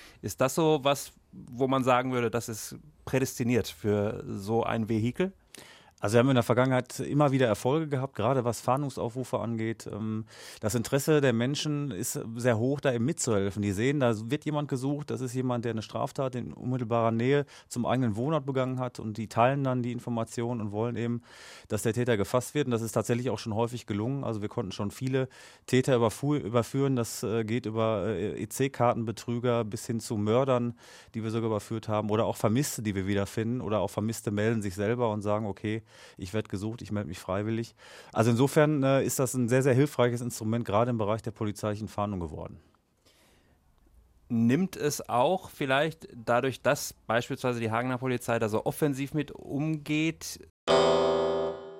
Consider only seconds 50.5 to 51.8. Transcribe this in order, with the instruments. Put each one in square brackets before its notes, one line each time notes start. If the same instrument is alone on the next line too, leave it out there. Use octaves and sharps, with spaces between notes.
[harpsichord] E2 C3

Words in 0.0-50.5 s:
Ist das so was, wo man sagen würde, das ist prädestiniert für so ein Vehikel? Also wir haben in der Vergangenheit immer wieder Erfolge gehabt, gerade was Fahndungsaufrufe angeht. Ähm, das Interesse der Menschen ist sehr hoch, da eben mitzuhelfen. Die sehen, da wird jemand gesucht, das ist jemand, der eine Straftat in unmittelbarer Nähe zum eigenen Wohnort begangen hat und die teilen dann die Informationen und wollen eben, dass der Täter gefasst wird. Und das ist tatsächlich auch schon häufig gelungen. Also wir konnten schon viele Täter überführen. Das äh, geht über äh, EC-Kartenbetrüger bis hin zu Mördern, die wir sogar überführt haben oder auch Vermisste, die wir wiederfinden oder auch Vermisste melden sich selber und sagen, okay, ich werde gesucht, ich melde mich freiwillig. Also insofern äh, ist das ein sehr, sehr hilfreiches Instrument, gerade im Bereich der polizeilichen Fahndung geworden nimmt es auch vielleicht dadurch, dass beispielsweise die Hagener Polizei da so offensiv mit umgeht,